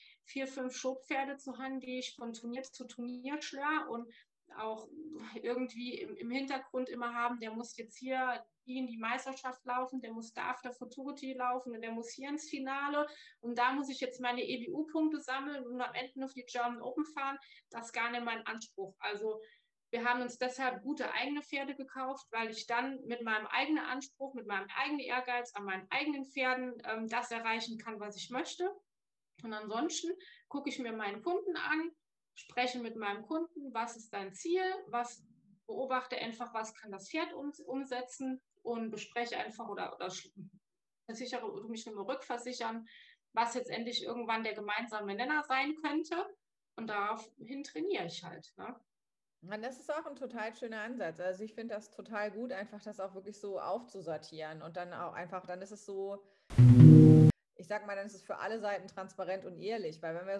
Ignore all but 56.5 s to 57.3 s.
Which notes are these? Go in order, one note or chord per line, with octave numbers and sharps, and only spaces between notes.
B2
A#2
D#3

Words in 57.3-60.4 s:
ich sag mal, dann ist es für alle Seiten transparent und ehrlich, weil wenn wir